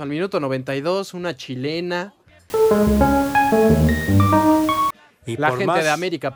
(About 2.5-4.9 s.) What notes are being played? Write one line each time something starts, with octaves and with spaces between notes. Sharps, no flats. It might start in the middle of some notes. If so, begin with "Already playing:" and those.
A4
G#3
C#2
C#4
G#5
A3
D#2
A#6
G2
D6
D#4
C#6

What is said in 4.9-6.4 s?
Y la gente más- de América